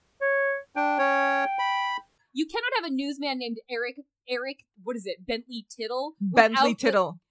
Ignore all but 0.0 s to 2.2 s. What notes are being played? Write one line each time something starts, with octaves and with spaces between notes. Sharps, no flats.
C#5
D4 G5
C#4 C#5
B5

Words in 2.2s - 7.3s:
You cannot have a newsman named Eric. Eric, what is it? Bentley Tittle. Bentley without the- Tittle.